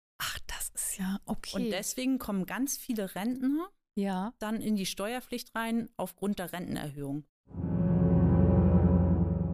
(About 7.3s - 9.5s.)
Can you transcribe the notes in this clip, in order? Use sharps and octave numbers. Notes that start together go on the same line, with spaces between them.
C2 F2 A2 C#3 E3 F#3